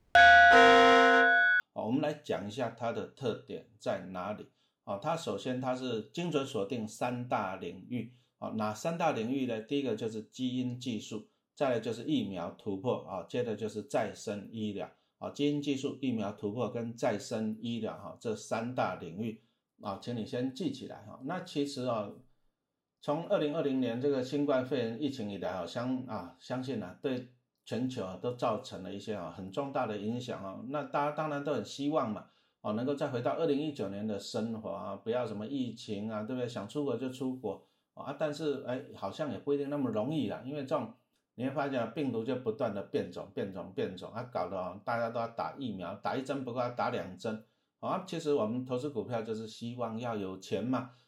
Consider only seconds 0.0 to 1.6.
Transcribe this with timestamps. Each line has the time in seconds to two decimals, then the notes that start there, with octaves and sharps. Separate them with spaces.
0.15 F5 F#6 G#6 C#7
0.51 C4 A#4